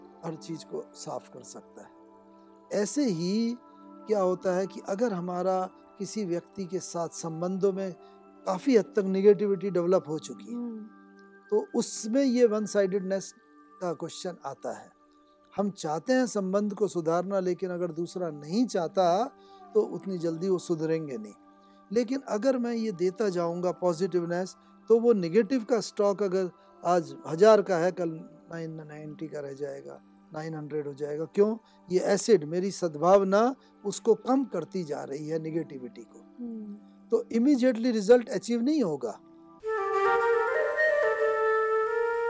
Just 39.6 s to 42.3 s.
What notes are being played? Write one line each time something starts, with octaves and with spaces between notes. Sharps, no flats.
A4
G4
G4
A#4
A#4
A4
C5
D#5
D5
D#5
D5
A4
A4
A#4